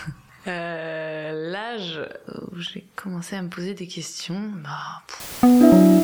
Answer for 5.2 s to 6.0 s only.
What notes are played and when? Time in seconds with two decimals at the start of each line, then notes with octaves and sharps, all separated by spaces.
5.43 B3
5.61 D4 E4 E5
5.72 F#3